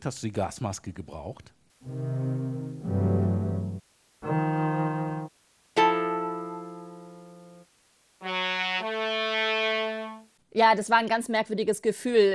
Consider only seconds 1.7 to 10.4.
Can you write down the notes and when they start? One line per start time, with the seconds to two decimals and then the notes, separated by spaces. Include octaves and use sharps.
1.84 C3 D#3
2.82 G2 C3 E3 F#3 G3 A3
4.24 D#3 F3
5.76 F3 E4 A4 A5
8.22 F#3
8.80 A3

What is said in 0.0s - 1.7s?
Hast du die Gasmaske gebraucht?